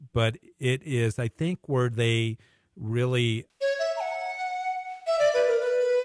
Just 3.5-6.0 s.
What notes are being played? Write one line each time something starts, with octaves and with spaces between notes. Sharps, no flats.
C#5
E5
A#5
F#5
E5
D5
B4
A#4
B4